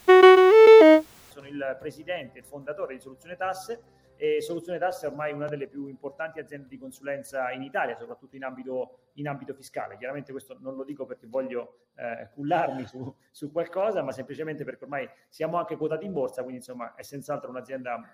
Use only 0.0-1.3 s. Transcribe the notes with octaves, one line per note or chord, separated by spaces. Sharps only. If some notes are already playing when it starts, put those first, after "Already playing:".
F#4
F#4
F#4
A4
A4
D#4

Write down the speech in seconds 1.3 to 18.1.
sono il presidente e fondatore di Soluzione Tasse e Soluzione Tasse è ormai una delle più importanti aziende di consulenza in Italia, soprattutto in ambito, in ambito fiscale. Chiaramente questo non lo dico perché voglio eh, cullarmi su, su, qualcosa, ma semplicemente perché ormai siamo anche quotati in borsa, quindi insomma è senz'altro un'azienda